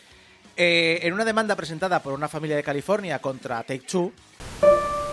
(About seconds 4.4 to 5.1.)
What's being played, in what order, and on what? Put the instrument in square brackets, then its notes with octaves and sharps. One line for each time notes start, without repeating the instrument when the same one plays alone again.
[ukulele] D5